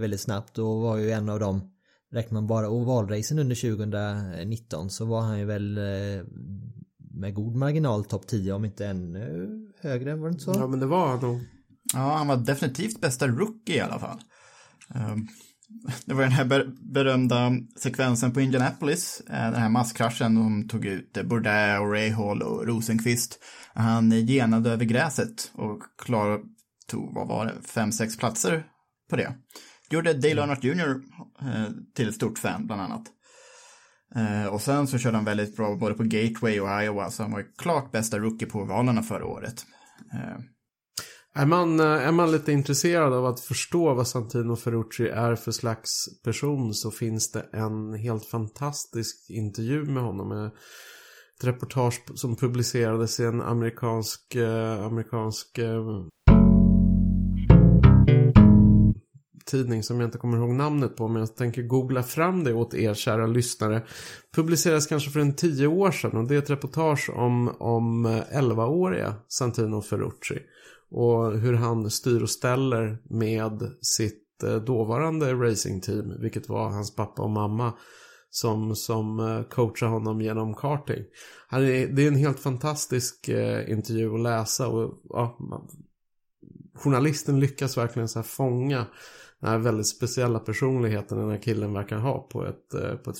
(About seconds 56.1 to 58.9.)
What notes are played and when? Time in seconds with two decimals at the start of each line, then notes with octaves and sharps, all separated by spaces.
56.27 F#1 F#3 A3
57.49 A#1 C#3 E3 F3
57.83 C2 G2 C3
58.08 B2 D3
58.35 E1 G#2 G#3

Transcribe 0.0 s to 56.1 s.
väldigt snabbt och var ju en av dem Räknar man bara ovalracen under 2019 så var han ju väl eh, med god marginal topp 10 om inte ännu högre, var det inte så? Ja men det var han nog. Ja, han var definitivt bästa rookie i alla fall. Det var den här ber- berömda sekvensen på Indianapolis, eh, den här masskraschen, de tog ut eh, Bourdais och Rahal och Rosenqvist. Han genade över gräset och klar tog, vad var det, fem, sex platser på det. Gjorde Dale Earnhardt Jr. eh, till ett stort fan, bland annat. Och sen så körde han väldigt bra både på Gateway och Iowa, så han var klart bästa rookie på ovalerna förra året. Är man, eh, är man lite intresserad av att förstå vad Santino Ferrucci är för slags person så finns det en helt fantastisk intervju med honom. Eh, ett reportage som publicerades i en amerikansk, eh, amerikansk